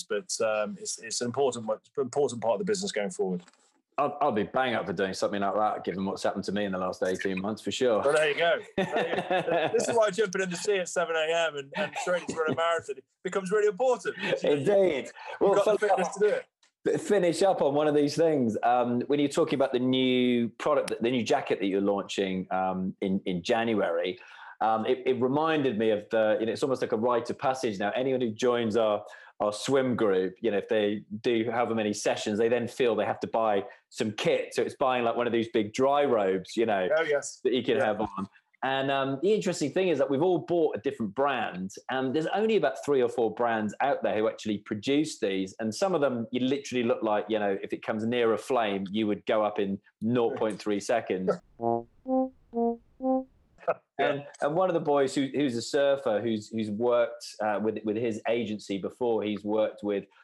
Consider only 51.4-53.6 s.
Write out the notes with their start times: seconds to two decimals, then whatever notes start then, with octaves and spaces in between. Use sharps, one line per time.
51.61 A#2
52.08 C4
52.55 A#3
53.03 C4